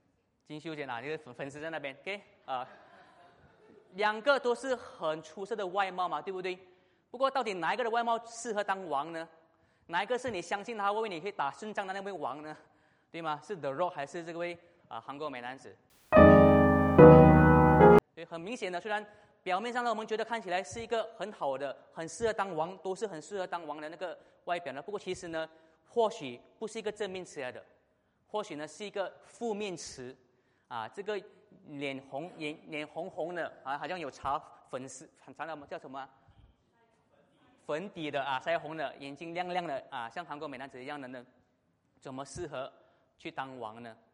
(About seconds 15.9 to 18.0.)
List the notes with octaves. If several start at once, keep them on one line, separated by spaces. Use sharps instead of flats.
D#5
F2 D#3 G#3 D#4 D5
D#2 D#3 F#3 B3 D#4 B4
F3 A#3 G#4